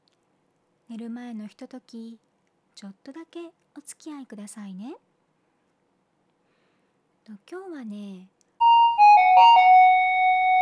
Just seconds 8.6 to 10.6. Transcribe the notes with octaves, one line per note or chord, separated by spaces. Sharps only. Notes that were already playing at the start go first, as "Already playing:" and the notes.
Already playing: A#5
G#5
F#5
A#5
F#5